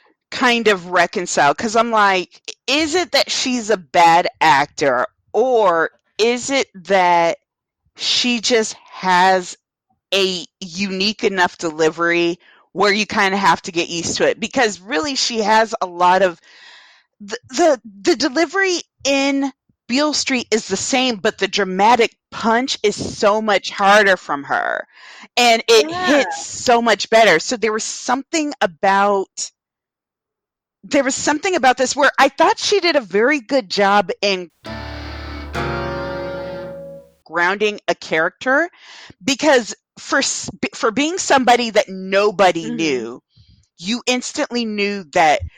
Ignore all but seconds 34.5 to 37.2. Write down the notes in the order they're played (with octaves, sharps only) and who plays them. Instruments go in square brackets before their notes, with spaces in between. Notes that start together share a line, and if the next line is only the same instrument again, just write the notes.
[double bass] D2 [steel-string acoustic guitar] A2 [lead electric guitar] D4 E4
[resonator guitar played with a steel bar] A#2 C#3 G3 [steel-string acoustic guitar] E3 A#3 C#4 [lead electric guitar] F3